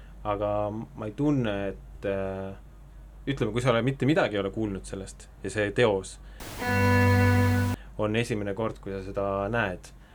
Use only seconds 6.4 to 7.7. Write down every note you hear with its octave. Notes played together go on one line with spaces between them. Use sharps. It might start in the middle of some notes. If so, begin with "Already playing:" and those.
G2 B3